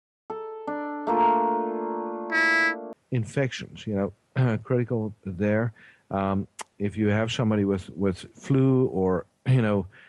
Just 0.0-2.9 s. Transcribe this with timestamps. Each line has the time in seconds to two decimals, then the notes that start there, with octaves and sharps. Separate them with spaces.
0.30 A4
0.67 D4
1.07 A3 A#3 F4
2.32 E4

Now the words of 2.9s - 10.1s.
infections, you know, critical there. Um, if you have somebody with, with flu or you know